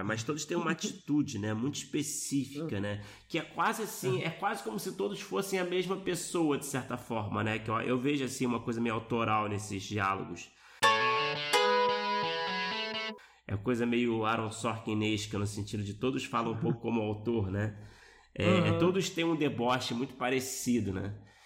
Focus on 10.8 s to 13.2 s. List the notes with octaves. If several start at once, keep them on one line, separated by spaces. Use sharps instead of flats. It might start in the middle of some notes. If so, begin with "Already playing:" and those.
A2 A4 C#5
B2
D3
D3
G#3 G#4 B4
G#3
E3
F#3
A3
A3